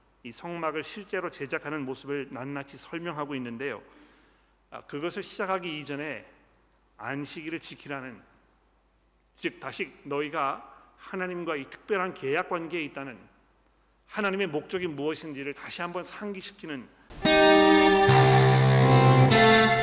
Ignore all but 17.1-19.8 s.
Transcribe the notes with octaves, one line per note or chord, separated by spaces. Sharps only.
G3 D#4 G4 A6
C2
B2 C4
A3 A4 F5 A6